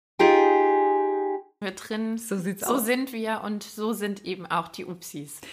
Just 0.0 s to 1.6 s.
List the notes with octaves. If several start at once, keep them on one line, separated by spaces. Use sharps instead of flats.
D#4 F4 G4 G#4 G5 G#5